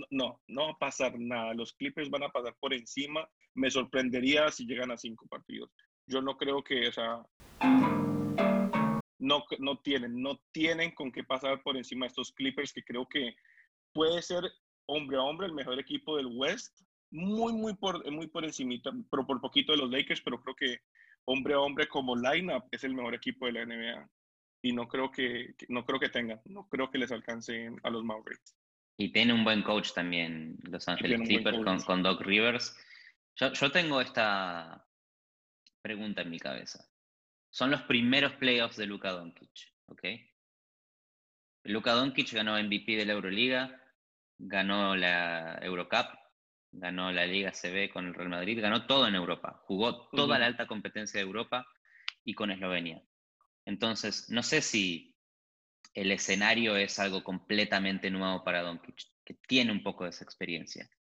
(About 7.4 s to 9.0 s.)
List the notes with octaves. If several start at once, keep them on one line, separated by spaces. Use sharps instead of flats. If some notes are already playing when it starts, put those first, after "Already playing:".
C#2 B3 C4 F5 G#5 A5
G#2 D3 A#3 B5
G3 A#3 G#4 D5 E5 F5
D#2 C#3 A3 C#5 A#5